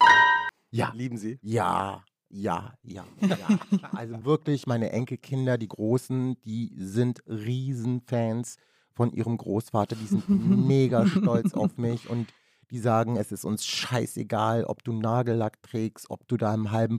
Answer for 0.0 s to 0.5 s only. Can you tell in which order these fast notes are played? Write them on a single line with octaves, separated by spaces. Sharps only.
B5 A#5 G6 A#6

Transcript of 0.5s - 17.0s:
Ja. Lieben Sie? Ja, ja, ja, ja. Also wirklich, meine Enkelkinder, die Großen, die sind Riesenfans von ihrem Großvater. Die sind mega stolz auf mich und die sagen, es ist uns scheißegal, ob du Nagellack trägst, ob du da im halben